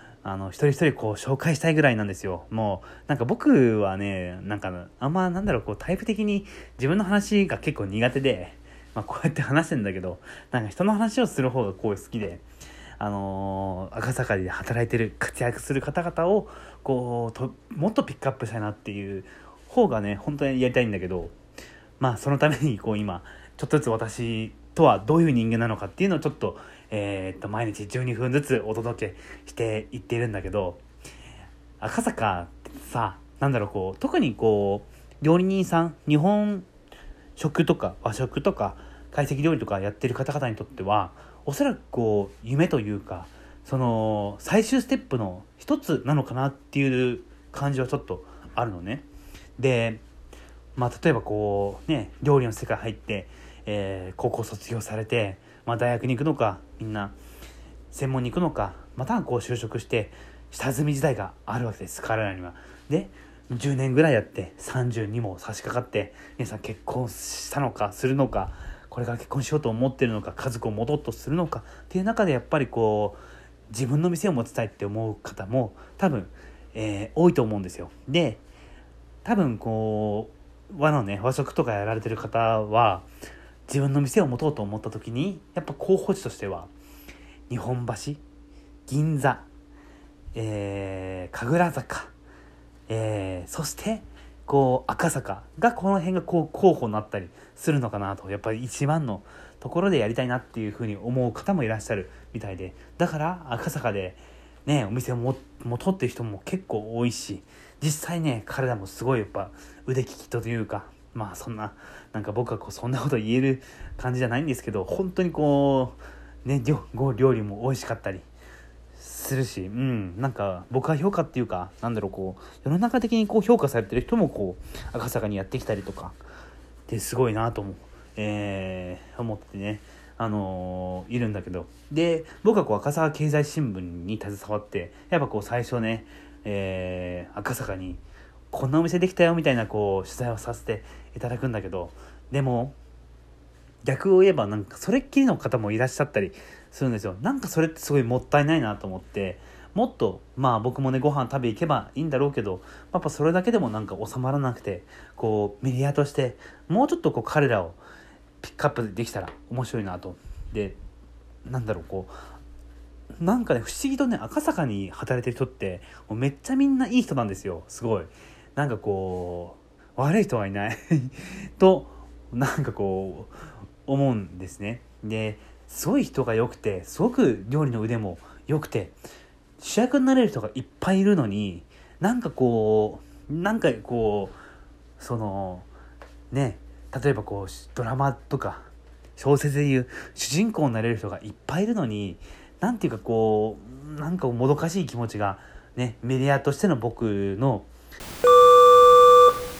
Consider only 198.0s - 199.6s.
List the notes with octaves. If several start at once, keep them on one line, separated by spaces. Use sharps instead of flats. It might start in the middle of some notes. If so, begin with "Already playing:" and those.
B4 D6